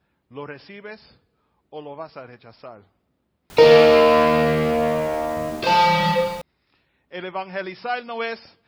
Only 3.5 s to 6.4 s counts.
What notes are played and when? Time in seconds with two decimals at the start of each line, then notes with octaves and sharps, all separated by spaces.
3.58 A#3 D#4 A#4
5.64 C5 A5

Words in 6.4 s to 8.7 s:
El evangelizar no es